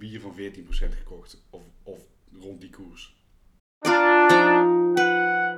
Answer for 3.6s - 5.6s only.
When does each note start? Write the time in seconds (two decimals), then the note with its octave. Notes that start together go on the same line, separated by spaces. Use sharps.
3.85 D4 F4 A#4 D5
4.29 F3 D#4 A#5
4.97 B4 F#5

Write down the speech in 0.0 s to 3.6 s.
bier van 14% gekocht. Of, of rond die koers.